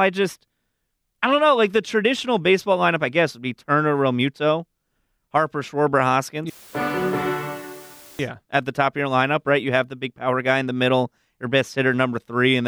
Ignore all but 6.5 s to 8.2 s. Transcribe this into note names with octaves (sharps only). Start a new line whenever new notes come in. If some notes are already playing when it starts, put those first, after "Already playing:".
D3 B3 D4
F#3
D3 D4 F#4